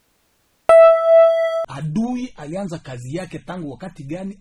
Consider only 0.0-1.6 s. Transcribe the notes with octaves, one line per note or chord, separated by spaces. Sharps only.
E5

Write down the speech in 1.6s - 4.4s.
Adui alianza kazi yake tangu wakati gani?